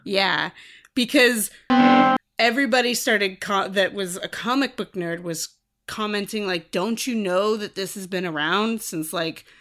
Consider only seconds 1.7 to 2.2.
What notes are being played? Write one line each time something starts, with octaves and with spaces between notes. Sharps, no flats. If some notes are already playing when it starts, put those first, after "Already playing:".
Already playing: B3 C4
D4